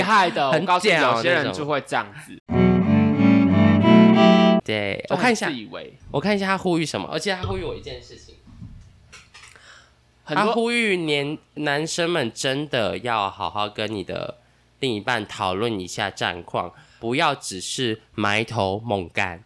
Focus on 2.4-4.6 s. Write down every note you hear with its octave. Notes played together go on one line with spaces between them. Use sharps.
E2 B2 F#3
G2 D3 A3
A2 G3 C#4
G2 E3 A3
B2 F#3 A3 E4
F#3 A3 E4 G4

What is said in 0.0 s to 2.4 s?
厉害的。很我告诉你，屌有些人就会这样子。